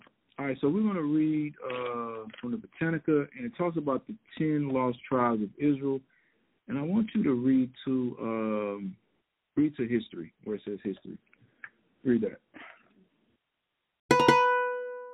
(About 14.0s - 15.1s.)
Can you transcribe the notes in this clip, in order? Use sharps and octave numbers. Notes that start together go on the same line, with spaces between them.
B4
A#5
B4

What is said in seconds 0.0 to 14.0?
All right, so we're going to read uh, from the Britannica, and it talks about the ten lost tribes of Israel. And I want you to read to um, read to history, where it says history. Read that.